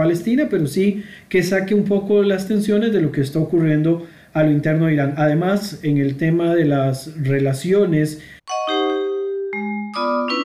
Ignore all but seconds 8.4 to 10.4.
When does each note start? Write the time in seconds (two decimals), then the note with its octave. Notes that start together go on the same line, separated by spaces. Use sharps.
8.48 D#5 F#5 C#6
8.67 D#4 G4 C5
8.90 G4
9.53 G#3
9.94 B3 F4 D5 B5 D6 D#6
10.28 C#4 D4 E4 B4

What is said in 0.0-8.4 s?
palestina, pero sí que saque un poco las tensiones de lo que está ocurriendo a lo interno de Irán. Además, en el tema de las relaciones